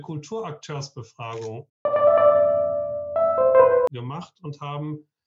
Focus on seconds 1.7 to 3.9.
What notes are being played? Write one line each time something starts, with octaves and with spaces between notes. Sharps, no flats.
D5
D5
E5
D5
E5
C5
C5
B4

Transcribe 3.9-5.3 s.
gemacht und haben